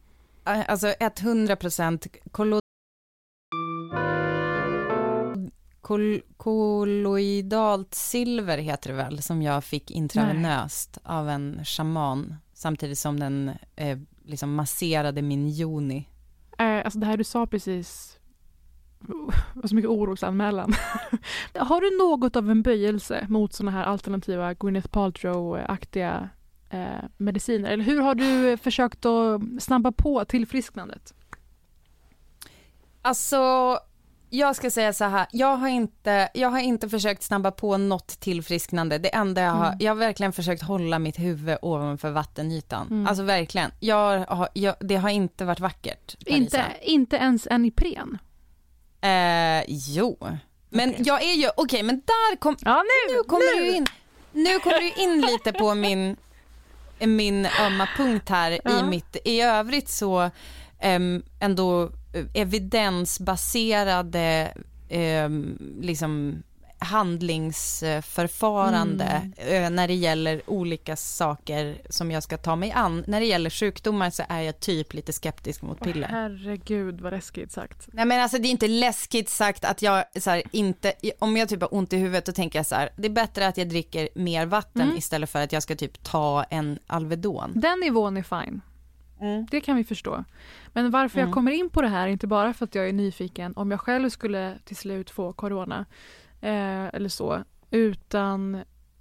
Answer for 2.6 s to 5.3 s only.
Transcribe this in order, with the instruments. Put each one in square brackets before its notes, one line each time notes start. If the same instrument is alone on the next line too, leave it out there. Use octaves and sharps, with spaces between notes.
[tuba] E3 [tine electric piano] D6
[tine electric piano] G#1 B4 [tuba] D#2 [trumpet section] F4 D5
[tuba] C#2
[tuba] B2 [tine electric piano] A3 A4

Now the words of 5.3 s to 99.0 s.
kol kolloidalt silver heter det väl, som jag fick intravenöst av en shaman samtidigt som den eh, liksom masserade min joni. Eh, alltså det här du sa precis var så mycket orosanmälan. Har du något av en böjelse mot sådana här alternativa Gwyneth Paltrow-aktiga eh, mediciner? Eller hur har du försökt att snabba på tillfrisknandet? Alltså, jag ska säga så här, jag har inte, jag har inte försökt snabba på något tillfrisknande. Det enda jag har, mm. jag har verkligen försökt hålla mitt huvud ovanför vattenytan. Mm. Alltså verkligen. Jag har, jag, det har inte varit vackert. Inte, inte ens en Ipren? Eh, jo. Men okay. jag är ju, okej okay, men där kom, ja, nu, nu kommer nu. du in, nu kommer du in lite på min, min ömma punkt här ja. i mitt, i övrigt så um, ändå evidensbaserade um, liksom handlingsförfarande mm. Eh, när det gäller olika saker som jag ska ta mig an. När det gäller sjukdomar så är jag typ lite skeptisk mot piller. Oh, herregud vad läskigt sagt. Nej men alltså det är inte läskigt sagt att jag så här, inte, om jag typ har ont i huvudet då tänker jag så här, det är bättre att jag dricker mer vatten mm. istället för att jag ska typ ta en Alvedon. Den nivån är fine. Mm. Det kan vi förstå. Men varför mm. jag kommer in på det här, inte bara för att jag är nyfiken om jag själv skulle till slut få corona, eh, eller så, utan